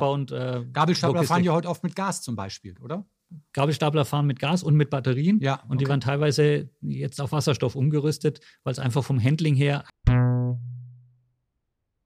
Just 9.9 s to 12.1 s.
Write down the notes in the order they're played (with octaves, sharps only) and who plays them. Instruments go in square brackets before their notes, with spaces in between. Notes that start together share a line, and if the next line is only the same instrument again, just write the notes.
[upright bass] B2